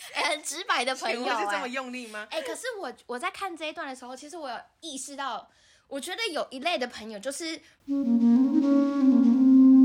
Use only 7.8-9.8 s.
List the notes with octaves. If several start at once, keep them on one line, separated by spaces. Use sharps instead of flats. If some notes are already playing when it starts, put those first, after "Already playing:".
C#4
A#3
A#3
C4
C#4
D#4
C#4
C4
A#3
A#3
C4